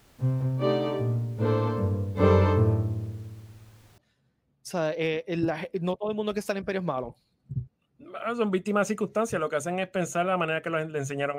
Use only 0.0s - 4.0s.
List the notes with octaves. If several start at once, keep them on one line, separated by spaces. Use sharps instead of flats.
C3
D3 A3 D#4 G4 D5
A#2
A2 A#3 D4 A4 C5
G2
F#2 D#3 G3 D4 A4 C5
A2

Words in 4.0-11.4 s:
O sea, eh, la- no todo el mundo que está en el imperio es malo. Son víctimas de circunstancias, lo que hacen es pensar la manera que lo- le enseñaron